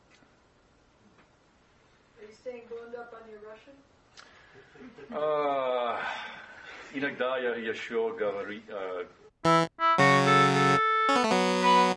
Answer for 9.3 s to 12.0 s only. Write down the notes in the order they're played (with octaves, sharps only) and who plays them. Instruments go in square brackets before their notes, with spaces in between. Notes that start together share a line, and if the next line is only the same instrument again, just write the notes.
[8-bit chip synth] E3 [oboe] E4
[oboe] E4
[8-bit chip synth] C#3 F#3 [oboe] F#4
[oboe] A4
A4
[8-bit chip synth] C#4
B3
A3
F#3 B3
[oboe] B4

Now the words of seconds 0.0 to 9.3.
Are you staying boned up on your Russian? А, Иногда я еще говори, а,